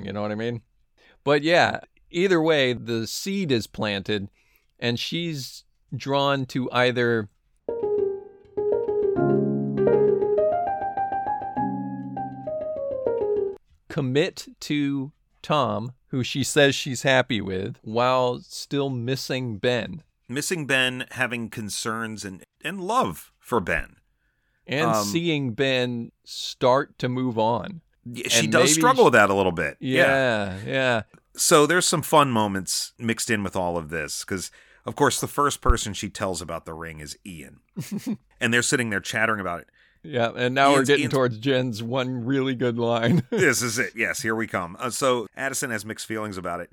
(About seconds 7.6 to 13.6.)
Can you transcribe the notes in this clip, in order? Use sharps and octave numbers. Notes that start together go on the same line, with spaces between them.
A#4
G#4
G4
G#4
A#4
G#4
G4
C#3 G#3 C4 F4
G4
G4
A#4
G#4
G4
G#4
D#5
F5
G5
G5
G5
G5
G#5
G5
C3 G3 C#4 G#5
G5
D#5
D#5
C#5
C5
A#4
G#4
G4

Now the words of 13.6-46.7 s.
commit to Tom, who she says she's happy with, while still missing Ben. Missing Ben having concerns and, and love for Ben. And Um, seeing Ben start to move on. She And does struggle she- with that a little bit. Yeah, yeah. So there's some fun moments mixed in with all of this because, of course, the first person she tells about the ring is Ian, and they're sitting there chattering about it. Yeah, and now we're getting Ian's- towards Jen's one really good line. This is it. Yes, here we come. Uh, so Addison has mixed feelings about it.